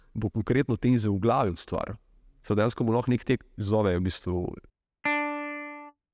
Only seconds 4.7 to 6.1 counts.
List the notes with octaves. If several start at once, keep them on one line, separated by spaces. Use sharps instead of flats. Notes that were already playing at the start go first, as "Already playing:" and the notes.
D4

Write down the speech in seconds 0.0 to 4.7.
bo konkretno tenzijo v glavi ustvaril. Se dejansko mu lahko nek tek izzove, v bistvu